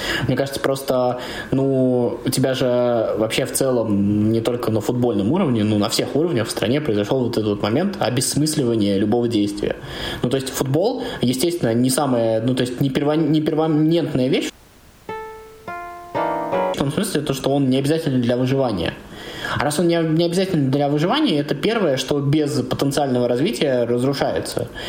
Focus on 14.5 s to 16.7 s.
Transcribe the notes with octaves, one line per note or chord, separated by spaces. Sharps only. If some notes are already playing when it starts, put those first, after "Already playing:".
A4
F4
E3 A#3 D4 D#4
F#3 G#4 A#4 B4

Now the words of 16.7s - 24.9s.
в том смысле, то, что он не обязательно для выживания. А раз он не, не обязательно для выживания, это первое, что без потенциального развития разрушается.